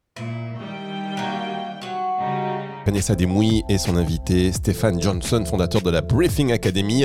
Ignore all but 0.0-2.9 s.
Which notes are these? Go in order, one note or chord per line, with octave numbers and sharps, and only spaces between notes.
A#2 E4
D#3 G3 G5
F#3 A#3
F#3 F#4
C#3 G3 D#4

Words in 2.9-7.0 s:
Vanessa Demouy et son invité Stéphane Johnson, fondateur de la Briefing Academy.